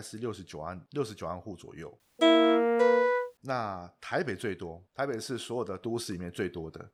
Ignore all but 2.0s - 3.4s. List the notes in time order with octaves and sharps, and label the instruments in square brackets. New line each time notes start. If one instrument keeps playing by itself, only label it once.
[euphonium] A#3 [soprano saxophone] E4
[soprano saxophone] B4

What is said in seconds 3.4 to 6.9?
那台北最多，台北是所有的都市里面最多的。